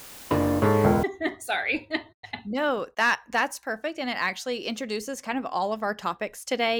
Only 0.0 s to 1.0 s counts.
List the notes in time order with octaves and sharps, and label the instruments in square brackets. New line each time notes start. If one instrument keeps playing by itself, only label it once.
[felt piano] F#1 [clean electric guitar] D4 F4 B4
[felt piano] G#2 [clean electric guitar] A4 C#5
[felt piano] E1 C#2